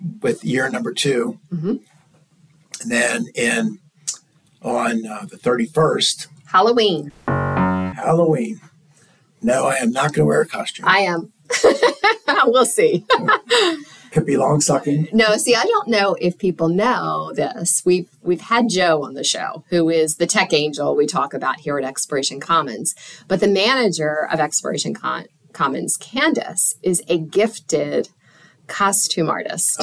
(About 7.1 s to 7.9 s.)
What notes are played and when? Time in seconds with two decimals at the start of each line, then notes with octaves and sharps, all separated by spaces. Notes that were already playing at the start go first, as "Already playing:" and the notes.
7.28 F#1
7.57 F#2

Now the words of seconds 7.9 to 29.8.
Halloween. No, I am not going to wear a costume. I am. we'll see. Could be long stocking. No, see, I don't know if people know this. We've we've had Joe on the show, who is the tech angel we talk about here at Exploration Commons. But the manager of Exploration Con- Commons, Candace, is a gifted costume artist.